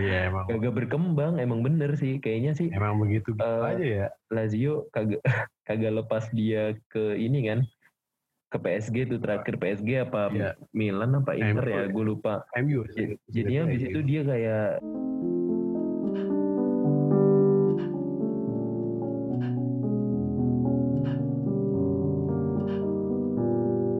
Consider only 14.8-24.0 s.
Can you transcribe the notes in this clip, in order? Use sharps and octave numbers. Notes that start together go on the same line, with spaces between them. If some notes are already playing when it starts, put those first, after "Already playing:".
Already playing: A3 D#4
C4
F3
A3
D#4
G3
D4
B3
D3
G3
D4
F3
C#4
A3
A#2
F3
C#4
B2
C#4
G#3
E2
B2
C#4
D3
A#3
G3
F#2
D3
A#3
G3
D#4
B3
A#2
G3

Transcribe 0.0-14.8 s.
Iya emang. Kagak berkembang emang bener sih kayaknya sih Emang begitu gitu Eh, aja ya. Lazio kagak kagak lepas dia ke ini kan ke PSG tuh terakhir PSG apa Iya. Milan apa Inter MU. ya gue lupa MU. J- jadinya di situ dia kayak